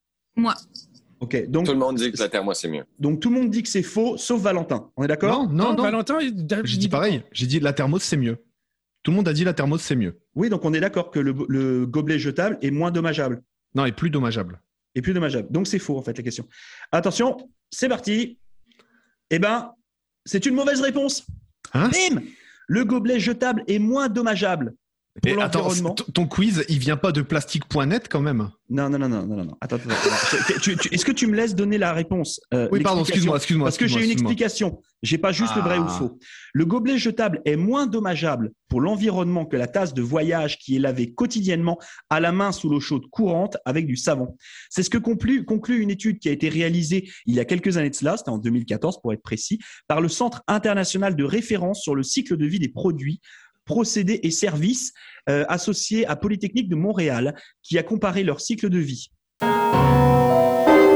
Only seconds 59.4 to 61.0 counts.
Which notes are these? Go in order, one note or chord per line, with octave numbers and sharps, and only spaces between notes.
G#3 A#3
D2 A2 C#3 F#3 B3 C4
E5
D#4 G4 C5 C#5 A5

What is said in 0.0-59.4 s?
Moi. Ok, donc Tout le monde dit que la thermo, c'est mieux. donc tout le monde dit que c'est faux, sauf Valentin. On est d'accord? Non, non, non. Valentin, J'ai dit pareil. J'ai dit la thermos, c'est mieux. Tout le monde a dit la thermos, c'est mieux. Oui, donc on est d'accord que le, le gobelet jetable est moins dommageable Non, et plus dommageable. et plus dommageable. Donc c'est faux en fait la question. Attention, c'est parti. Eh ben, c'est une mauvaise réponse. Hein? Bim Le gobelet jetable est moins dommageable pour Et attends, ton quiz, il vient pas de plastique.net quand même Non, non, non, non, non, non, non. Attends, attends, attends. Est-ce que tu me laisses donner la réponse euh, Oui, pardon, excuse-moi, excuse-moi. Parce que j'ai une explication. J'ai pas juste le vrai ou le Ah. faux. Le gobelet jetable est moins dommageable pour l'environnement que la tasse de voyage qui est lavée quotidiennement à la main sous l'eau chaude courante avec du savon. C'est ce que conclut, conclut une étude qui a été réalisée il y a quelques années de cela, c'était en 2014 pour être précis, par le Centre international de référence sur le cycle de vie des produits, procédés et services euh, associés à Polytechnique de Montréal, qui a comparé leur cycle de vie.